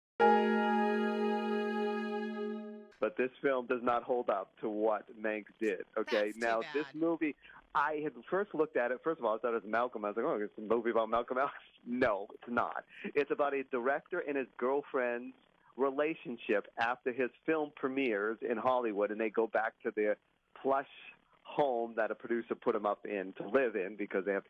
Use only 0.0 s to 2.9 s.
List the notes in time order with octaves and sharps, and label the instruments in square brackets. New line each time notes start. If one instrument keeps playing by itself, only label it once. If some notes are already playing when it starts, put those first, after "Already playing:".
[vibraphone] A3 F#4 D#5 [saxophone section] G#4 [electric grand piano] A#4 G#5